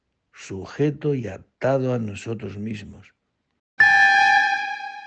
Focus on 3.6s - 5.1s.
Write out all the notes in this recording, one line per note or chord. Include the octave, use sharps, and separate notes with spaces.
G5 G#5 A6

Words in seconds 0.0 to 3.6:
sujeto y atado a nosotros mismos,